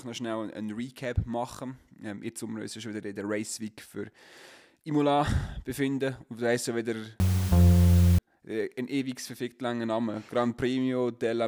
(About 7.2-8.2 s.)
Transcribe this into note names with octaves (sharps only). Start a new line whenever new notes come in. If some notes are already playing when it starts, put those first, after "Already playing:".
Already playing: F#2
F2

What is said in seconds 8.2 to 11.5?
äh, ein ewig verfickt langer Name. Gran Premio della